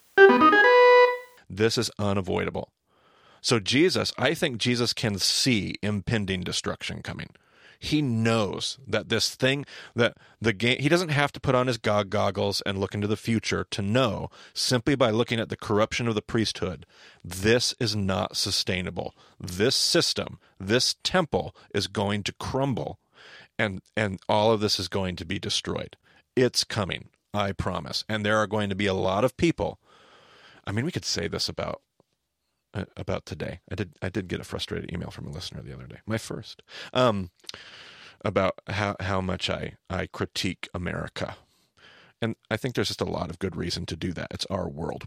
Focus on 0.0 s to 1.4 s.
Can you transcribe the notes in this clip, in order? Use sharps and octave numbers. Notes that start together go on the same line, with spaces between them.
G4
B3
D#4
G#4
B4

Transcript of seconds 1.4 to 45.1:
This is unavoidable. So, Jesus, I think Jesus can see impending destruction coming. He knows that this thing, that the game, he doesn't have to put on his God goggles and look into the future to know, simply by looking at the corruption of the priesthood, this is not sustainable. This system, this temple is going to crumble and, and all of this is going to be destroyed. It's coming, I promise. And there are going to be a lot of people. I mean, we could say this about uh, about today. I did I did get a frustrated email from a listener the other day, my first, um, about how how much I I critique America, and I think there's just a lot of good reason to do that. It's our world.